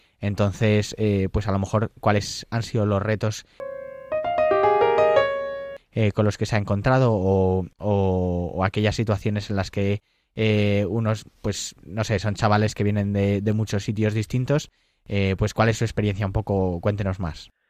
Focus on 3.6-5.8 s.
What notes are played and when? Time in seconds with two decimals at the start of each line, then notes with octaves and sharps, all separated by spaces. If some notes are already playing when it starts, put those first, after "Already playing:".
Already playing: C5 C#5
4.12 D#5
4.24 F5
4.38 D#5
4.51 G4
4.63 G#4
4.81 A#4
4.98 D#5
5.16 C#5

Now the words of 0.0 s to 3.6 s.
Entonces, eh, pues a lo mejor cuáles han sido los retos